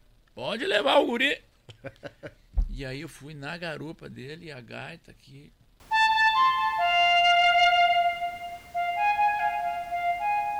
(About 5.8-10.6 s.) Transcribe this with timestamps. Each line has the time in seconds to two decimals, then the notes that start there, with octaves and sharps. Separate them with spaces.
5.91 A5
6.13 A5
6.35 C6
6.56 A5
6.78 F5
8.74 F5
8.96 G#5
9.18 G#5
9.32 G#5
9.39 F5
9.61 F5
9.91 F5
10.19 G#5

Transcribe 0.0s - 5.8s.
Pode levar o guri. E aí eu fui na garupa dele e a gaita aqui,